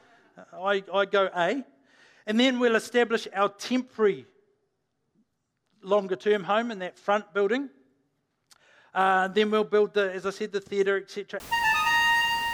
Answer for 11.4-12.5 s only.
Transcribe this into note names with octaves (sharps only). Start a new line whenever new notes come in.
A#5
A5
D#6
A#5